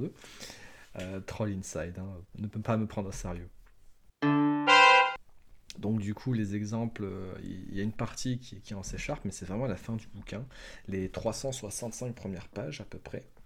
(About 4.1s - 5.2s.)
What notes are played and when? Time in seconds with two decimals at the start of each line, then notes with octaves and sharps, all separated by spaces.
4.22 D3
4.67 B4 C5 G5 F6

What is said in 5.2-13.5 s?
Donc du coup, les exemples, euh, il y a une partie qui, en s'écharpe, mais c'est vraiment la fin du bouquin. Les 365 premières pages à peu près,